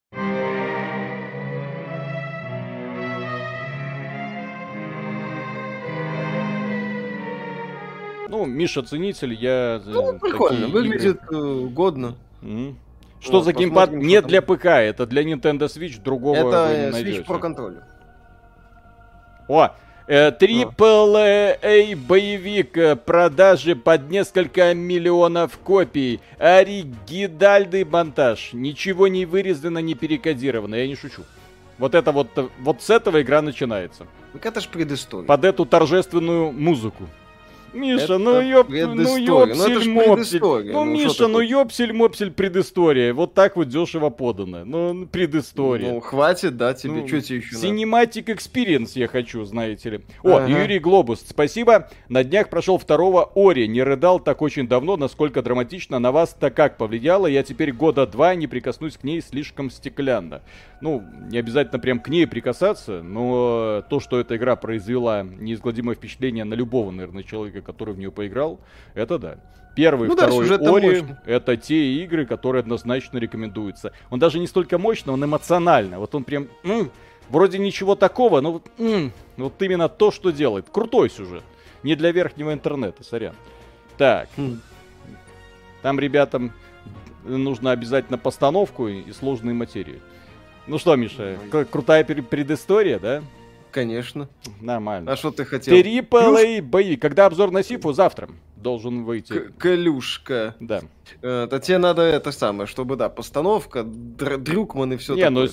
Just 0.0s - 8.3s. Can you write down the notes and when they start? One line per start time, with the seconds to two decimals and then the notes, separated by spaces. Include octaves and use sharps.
0.15 C3 D#3 G3 C5
0.44 A#4
1.00 B4
1.28 C#3 E3 G3
1.85 E5
2.42 B2 F#3
2.98 E5
3.26 D#5
3.55 C#3 F3 G#3 E5
4.11 F5
4.39 C5
4.68 C3 D#3 G#3
4.96 C5
5.81 C3 D#3 G#3 B4
6.09 C5
6.66 B4
6.94 D3 F#3
7.22 A#4
7.79 G#4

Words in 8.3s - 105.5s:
Ну, Миша ценитель, я... э, Ну, прикольно, выглядит э, годно. Мгм. Что Вот, за геймпад? Не для п.к., это для Nintendo Switch, другого Это э, Switch. Pro Controller. О, э, Triple A боевик, э, продажи под несколько миллионов копий, оригинальный монтаж, ничего не вырезано, не перекодировано, я не шучу. Вот это вот, э, вот с этого игра начинается. Так это ж предыстория. Под эту торжественную музыку. Миша, ну ёп, ну предыстория. Ну, ёпсель мопсель. Ну, Ну, Миша, ну ёпсель мопсель предыстория. Вот так вот дешево подано. Ну, предыстория. Ну, хватит, да, тебе. Ну, Что тебе еще? Cinematic Experience я хочу, знаете ли. О. Юрий Глобус, спасибо. На днях прошел второго Ори. Не рыдал так очень давно, насколько драматично на вас-то как повлияло. Я теперь года два не прикоснусь к ней слишком стеклянно. Ну, не обязательно прям к ней прикасаться, но то, что эта игра произвела неизгладимое впечатление на любого, наверное, человека, который в нее поиграл, это да. Первый, Ну да, второй там Ори мощный. это те игры, которые однозначно рекомендуются. Он даже не столько мощно, он эмоционально. Вот он прям, м, вроде ничего такого, но вот, м, вот именно то, что делает. Крутой сюжет. Не для верхнего интернета, сорян. Так, Хм. там ребятам нужно обязательно постановку и сложные материи. Ну что, Миша, крутая предыстория, да? Конечно. Нормально. А что ты хотел? Трипл бои. Когда обзор на Сифу? Завтра должен выйти. К- Калюшка. Да. Э, Да тебе надо это самое, чтобы, да, постановка, др- Дрюкман и все не, ну